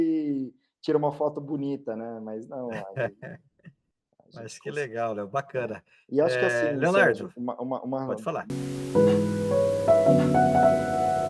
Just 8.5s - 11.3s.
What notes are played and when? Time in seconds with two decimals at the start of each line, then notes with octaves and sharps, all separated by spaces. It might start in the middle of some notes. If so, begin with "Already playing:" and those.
Already playing: C#3 F#3 B3
8.95 G#2 E3 G#3 B4
9.51 C#5
9.88 E5
10.06 F#2 D3 F#3 B3 E5
10.34 F#5
10.55 F#5
10.63 E5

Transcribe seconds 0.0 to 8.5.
e tira uma foto bonita, né? Mas não. Aí, Mas que legal, Léo, bacana. E acho é, que assim, Leonardo, Sérgio, uma, uma, uma, pode falar.